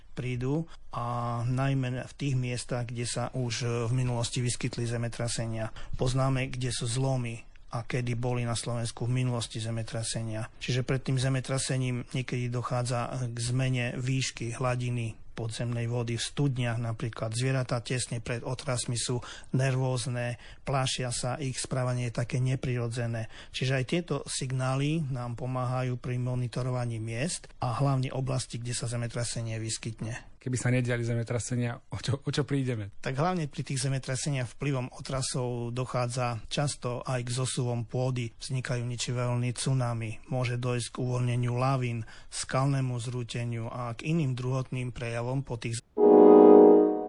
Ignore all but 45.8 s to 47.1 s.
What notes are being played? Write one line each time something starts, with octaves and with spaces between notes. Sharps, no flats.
G3 A#3 B3 D#4 F#4 G#4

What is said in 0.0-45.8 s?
prídu a najmä v tých miestach, kde sa už eh, v minulosti vyskytli zemetrasenia. Poznáme, kde sú zlomy a kedy boli na Slovensku v minulosti zemetrasenia. Čiže pred tým zemetrasením niekedy dochádza k zmene výšky hladiny podzemnej vody v studniach napríklad. Zvieratá tesne pred otrasmi sú nervózne, plášia sa, ich správanie je také neprirodzené. Čiže aj tieto signály nám pomáhajú pri monitorovaní miest a hlavne oblasti, kde sa zemetrasenie vyskytne keby sa nediali zemetrasenia, o čo, o čo prídeme? Tak hlavne pri tých zemetraseniach vplyvom otrasov dochádza často aj k zosuvom pôdy, vznikajú ničivelní tsunami, môže dojsť k uvoľneniu lavín, skalnému zrúteniu a k iným druhotným prejavom po tých